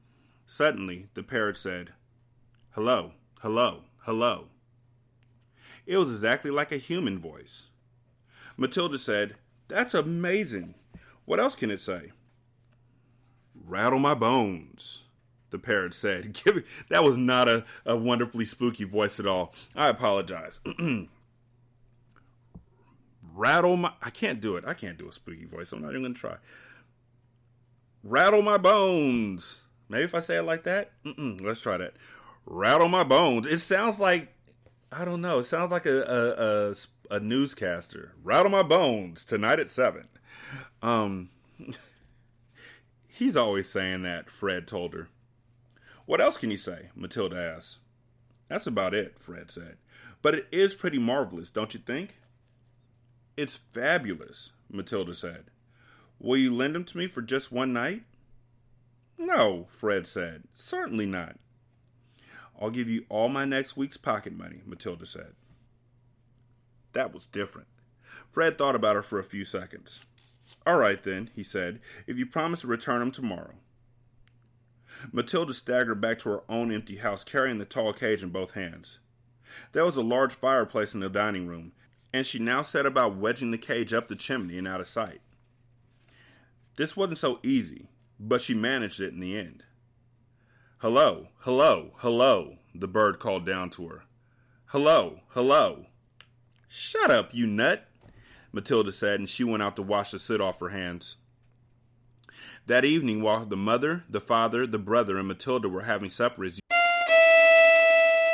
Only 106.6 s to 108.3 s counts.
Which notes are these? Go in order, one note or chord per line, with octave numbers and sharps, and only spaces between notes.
F5
E5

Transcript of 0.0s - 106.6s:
Suddenly, the parrot said, Hello, hello, hello. It was exactly like a human voice. Matilda said, That's amazing. What else can it say? Rattle my bones, the parrot said. that was not a, a wonderfully spooky voice at all. I apologize. Rattle my. I can't do it. I can't do a spooky voice. I'm not even going to try. Rattle my bones. Maybe if I say it like that. Mm-mm, let's try that. Rattle my bones. It sounds like. I don't know. It sounds like a, a, a, a newscaster. Rattle my bones tonight at 7. Um. He's always saying that, Fred told her. What else can you say? Matilda asked. That's about it, Fred said. But it is pretty marvelous, don't you think? It's fabulous, Matilda said. Will you lend him to me for just one night? No, Fred said. Certainly not. I'll give you all my next week's pocket money, Matilda said. That was different. Fred thought about her for a few seconds. All right, then, he said, if you promise to return them tomorrow. Matilda staggered back to her own empty house, carrying the tall cage in both hands. There was a large fireplace in the dining room, and she now set about wedging the cage up the chimney and out of sight. This wasn't so easy, but she managed it in the end. Hello, hello, hello, the bird called down to her. Hello, hello. Shut up, you nut, Matilda said, and she went out to wash the soot off her hands. That evening, while the mother, the father, the brother, and Matilda were having supper as